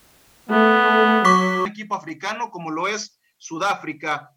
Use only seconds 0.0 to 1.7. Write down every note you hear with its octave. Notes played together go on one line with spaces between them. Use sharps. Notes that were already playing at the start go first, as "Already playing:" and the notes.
A3 B3
F#3 C#6 D6 B6